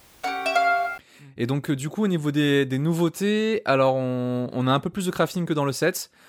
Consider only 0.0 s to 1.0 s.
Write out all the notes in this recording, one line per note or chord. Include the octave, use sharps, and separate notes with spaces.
C#4 E4 G4 F#5
E5
F5